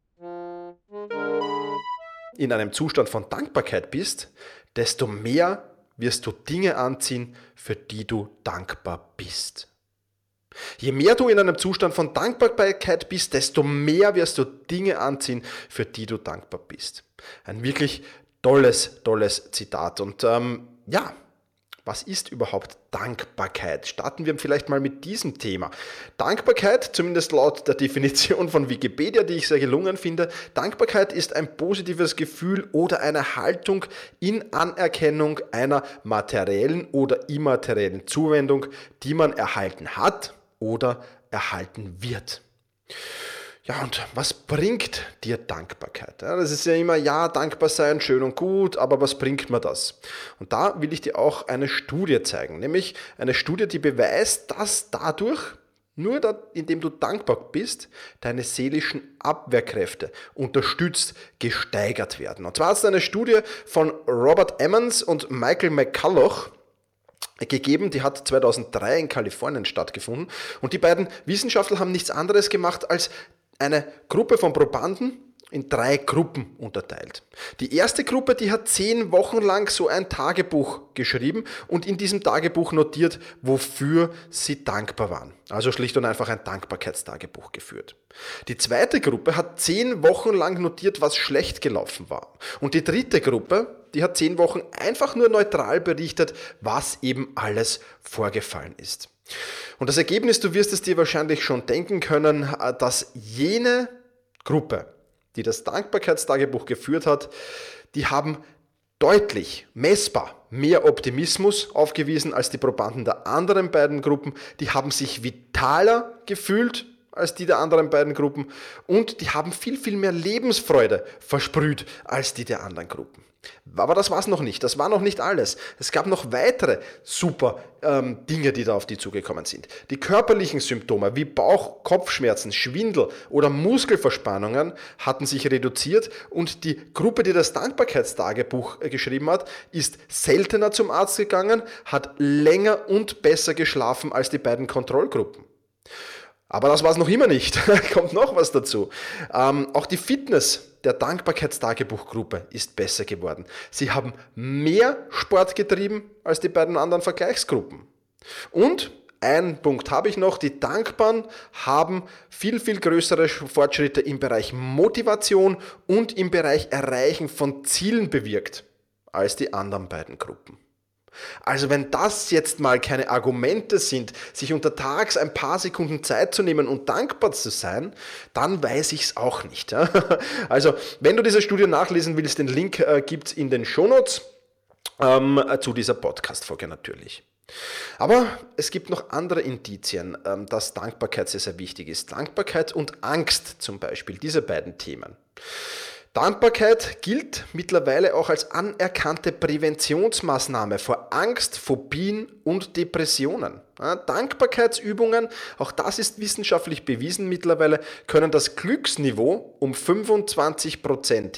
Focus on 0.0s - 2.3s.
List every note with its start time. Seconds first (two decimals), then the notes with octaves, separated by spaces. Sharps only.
0.19 F3
0.91 G#3
1.10 D3 G#3 A#4
1.41 B5
2.00 E5